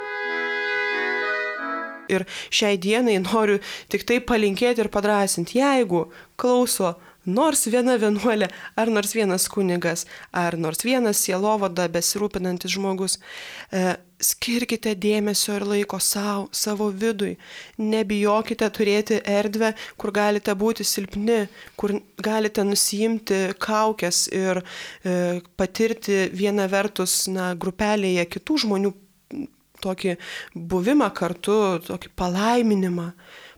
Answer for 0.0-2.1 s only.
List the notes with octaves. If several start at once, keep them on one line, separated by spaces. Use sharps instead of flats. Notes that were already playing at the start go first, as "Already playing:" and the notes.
Already playing: G#4 B4
B3 E4
B3 D#4 F#4
B4 D#5
A#3 C#4 E4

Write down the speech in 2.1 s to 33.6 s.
Ir šiai dienai noriu tik tai palinkėti ir padrasinti, jeigu klauso nors viena vienuolė, ar nors vienas kunigas, ar nors vienas sielovada besirūpinantis žmogus. E, skirkite dėmesio ir laiko savo, savo vidui. Nebijokite turėti erdvę, kur galite būti silpni, kur galite nusijimti kaukės ir e, patirti viena vertus na, grupelėje kitų žmonių tokį buvimą kartu, tokį palaiminimą,